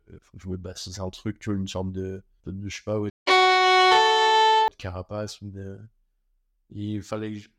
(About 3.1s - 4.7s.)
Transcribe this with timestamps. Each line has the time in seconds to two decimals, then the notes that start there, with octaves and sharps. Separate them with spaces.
3.27 F#4
3.91 A4